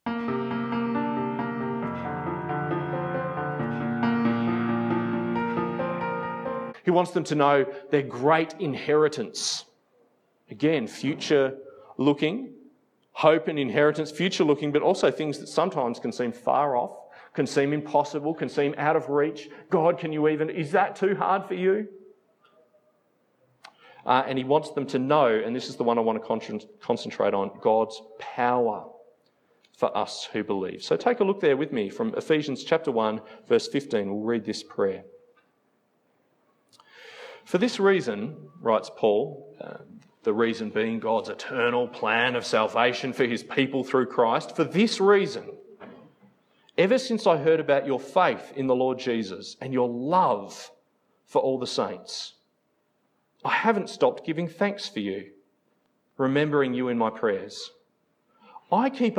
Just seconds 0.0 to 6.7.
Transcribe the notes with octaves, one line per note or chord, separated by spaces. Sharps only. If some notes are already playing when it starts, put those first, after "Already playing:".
A#3
C3
A#3
A#3
D4
C3
A#3
C3
F2
D3
F3
D3
F3
C4
C4
D3
A#2
A#2
A#3
A#2
F3
A#2
F3
A#2
A#4
F3
C4
A#4
A#4
C4